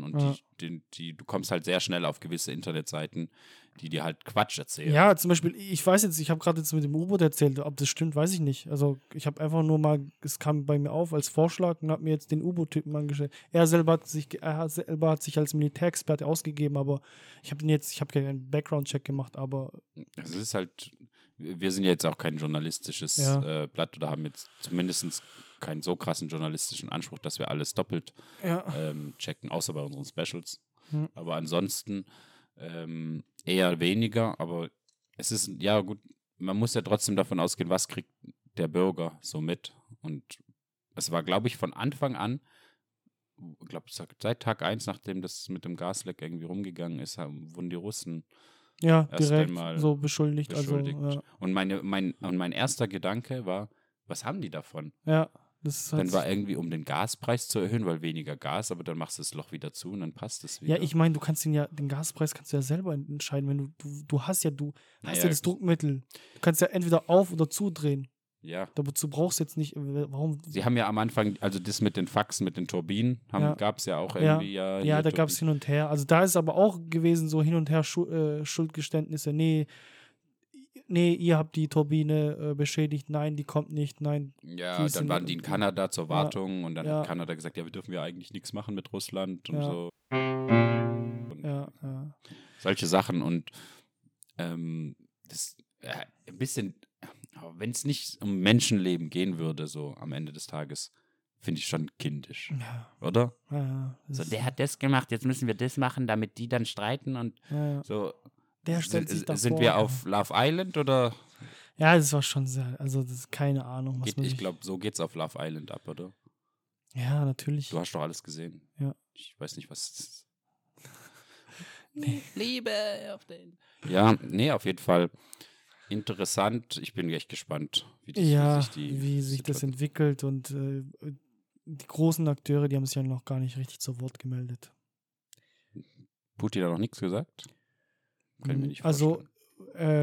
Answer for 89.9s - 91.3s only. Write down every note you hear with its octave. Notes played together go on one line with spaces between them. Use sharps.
C3
A#2